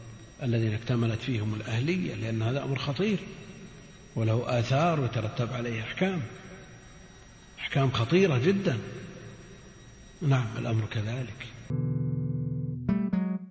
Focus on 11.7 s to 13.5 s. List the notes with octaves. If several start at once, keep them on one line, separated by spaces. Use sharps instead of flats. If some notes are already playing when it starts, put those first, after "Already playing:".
Already playing: E2 B2 D3 E3
G3 A3
F#3 G#3